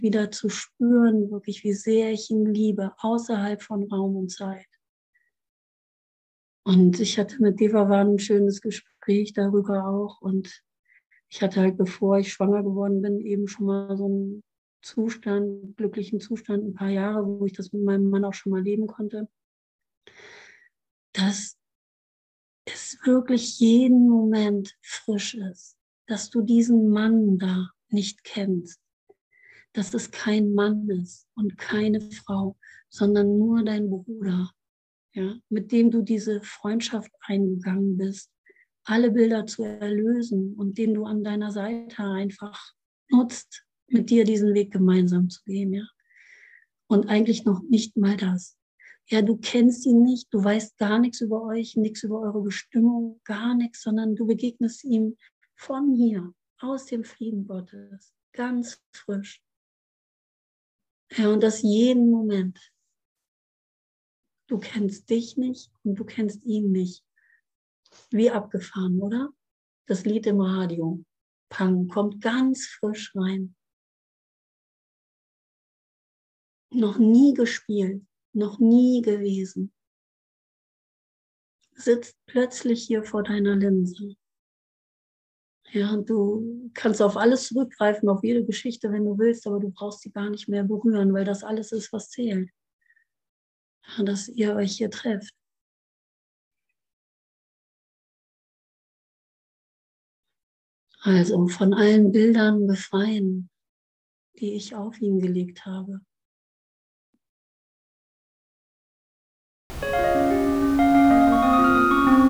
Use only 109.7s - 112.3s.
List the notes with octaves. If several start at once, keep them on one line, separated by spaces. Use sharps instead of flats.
G#4 C#5
F5
F4
D#5
C#4
G4
C#4
C#4
C#4 F5
C#4 F5
A#3 D#5
F5
A#3 C#6
C4 D#6
D#6
F4
F6
A#3 D#6
C#4 C#6
C4